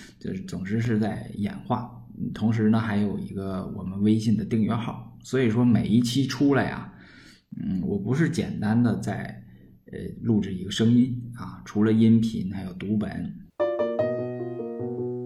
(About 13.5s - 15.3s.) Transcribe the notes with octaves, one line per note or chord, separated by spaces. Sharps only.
F4 D5
A#3 D5
B2 D#5
B2
F4
A#3
B2
B2